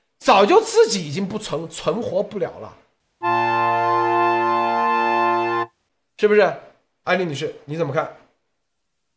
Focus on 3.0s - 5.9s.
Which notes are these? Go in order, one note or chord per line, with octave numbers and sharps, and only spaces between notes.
A#2 F4 A5